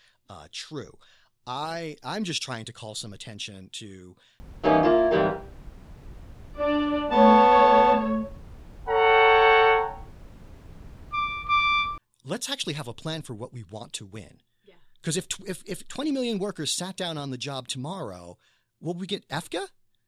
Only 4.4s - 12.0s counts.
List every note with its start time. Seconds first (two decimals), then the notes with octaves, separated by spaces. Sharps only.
4.64 E3 G3 A#3 C#4 D#4
4.83 A#3 E4 F4
5.11 G#2 C3 E3 G3 A#3
6.58 D4 D5
7.11 A3 B3 C#5 A5
8.88 A4 C#5 F#5 G5 A#5
11.13 D6
11.48 D6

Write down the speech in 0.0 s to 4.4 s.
uh, true. I, I'm just trying to call some attention to